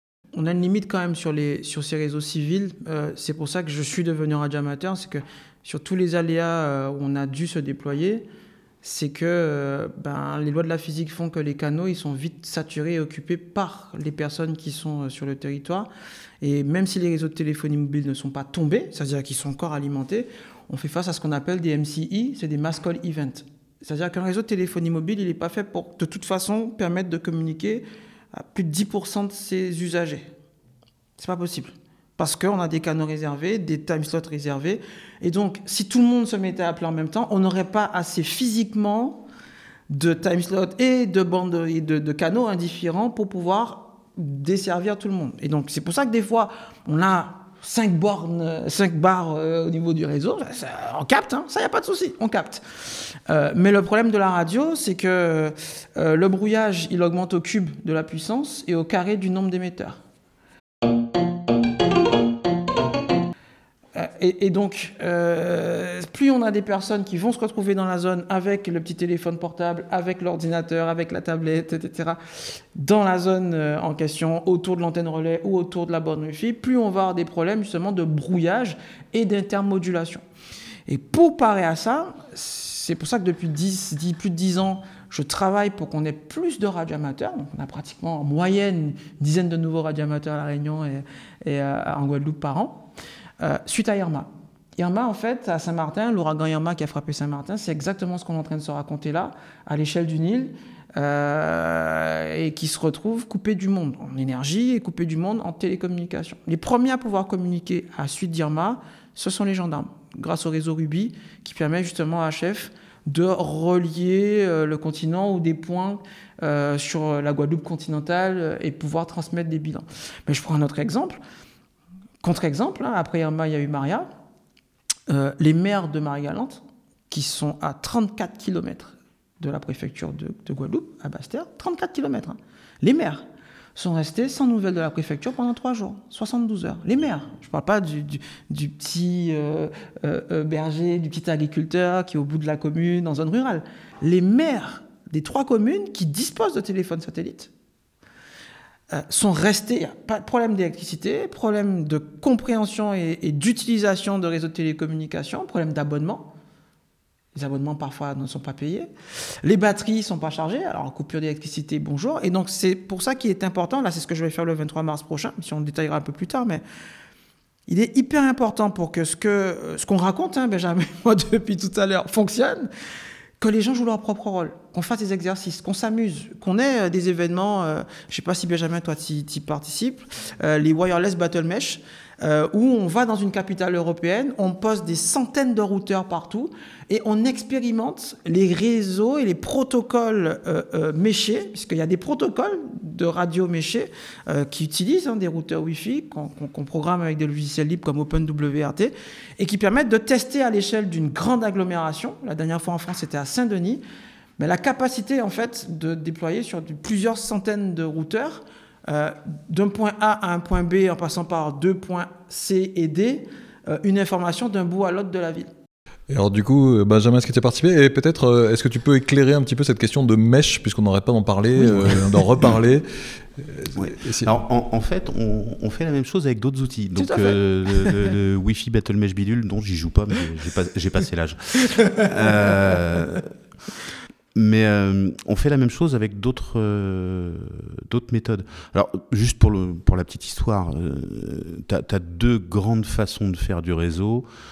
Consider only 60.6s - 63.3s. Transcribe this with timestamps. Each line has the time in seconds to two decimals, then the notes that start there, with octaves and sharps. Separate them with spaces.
60.83 A#2
61.15 F3
61.48 A#2
61.64 G5
61.80 F3 G#4
61.91 G4
61.96 F4
62.06 A#4
62.12 A#2 G#4
62.45 F3
62.68 C5
62.77 C3 A#4
62.94 C#4
63.09 F3 C4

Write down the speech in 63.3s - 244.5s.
Euh, Et, donc, euh, plus on a des personnes qui vont se retrouver dans la zone avec le petit téléphone portable, avec l'ordinateur, avec la tablette, etc., dans la zone euh, en question, autour de l'antenne relais ou autour de la borne Wi-Fi, plus on va avoir des problèmes justement de brouillage et d'intermodulation. Et pour parer à ça, c'est pour ça que depuis 10, 10 plus de 10 ans, je travaille pour qu'on ait plus de radioamateurs. Donc on a pratiquement en moyenne une dizaine de nouveaux radioamateurs à La Réunion et, euh, en Guadeloupe par an. Euh, suite à Irma. Irma, en fait, à Saint-Martin, l'ouragan Irma qui a frappé Saint-Martin, c'est exactement ce qu'on est en train de se raconter là, à l'échelle du Nil, euh, et qui se retrouve coupé du monde en énergie et coupé du monde en télécommunication. Les premiers à pouvoir communiquer à suite d'Irma, ce sont les gendarmes, grâce au réseau Ruby, qui permet justement à HF de relier euh, le continent ou des points sur la Guadeloupe continentale et pouvoir transmettre des bilans. Mais je prends un autre exemple. Contre-exemple, hein, après Irma, il y a eu Maria. Euh, les maires de Marie-Galante, qui sont à 34 km de la préfecture de, de Guadeloupe, à Basse-Terre, 34 km. Les maires sont restés sans nouvelles de la préfecture pendant trois jours, 72 heures. Les maires, je ne parle pas du, petit euh, euh, berger, du petit agriculteur qui est au bout de la commune, en zone rurale. Les maires des trois communes qui disposent de téléphones satellites sont restés, pas problème d'électricité, problème de compréhension et, d'utilisation de réseaux de télécommunications, problème d'abonnement. Les abonnements parfois ne sont pas payés. Les batteries ne sont pas chargées, alors coupure d'électricité, bonjour. Et donc c'est pour ça qu'il est important, là c'est ce que je vais faire le 23 mars prochain, si on le détaillera un peu plus tard, mais il est hyper important pour que ce que ce qu'on raconte, hein, Benjamin, moi depuis tout à l'heure, fonctionne, que les gens jouent leur propre rôle, qu'on fasse des exercices, qu'on s'amuse, qu'on ait euh, des événements, euh, je sais pas si Benjamin, toi, tu participes, euh, les Wireless Battle Mesh, euh, où on va dans une capitale européenne, on pose des centaines de routeurs partout et on expérimente les réseaux et les protocoles méchés, puisqu'il y a des protocoles de radio méchés qui utilisent hein, des routeurs Wi-Fi qu'on programme avec des logiciels libres comme OpenWRT et qui permettent de tester à l'échelle d'une grande agglomération. La dernière fois en France, c'était à Saint-Denis. Mais la capacité en fait de déployer sur plusieurs centaines de routeurs euh, d'un point A à un point B en passant par deux points C et D, euh, une information d'un bout à l'autre de la ville. Et alors du coup, euh, Benjamin, est-ce que tu as participé? Et peut-être, est-ce que tu peux éclairer un petit peu cette question de mèche, puisqu'on n'arrête pas d'en parler, euh, d'en reparler? Alors, en, en fait, on, on fait la même chose avec d'autres outils. Donc, à fait. euh, le, Wi-Fi Battle Mesh Bidule, dont j'y joue pas, mais j'ai pas- j'ai passé l'âge. Euh, mais euh, on fait la même chose avec d'autres euh, d'autres méthodes. Alors, juste pour, le, pour la petite histoire, tu as, deux grandes façons de faire du réseau.